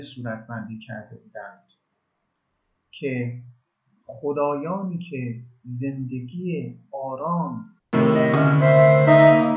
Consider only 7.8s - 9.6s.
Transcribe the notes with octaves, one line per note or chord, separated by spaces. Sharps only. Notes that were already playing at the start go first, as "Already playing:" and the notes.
A2 C3 D#3
D#5
D2 C#4
C5 E5
D#4 E5
A#3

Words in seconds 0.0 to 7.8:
صورتبندی کرده بودند که خدایانی که زندگی آرام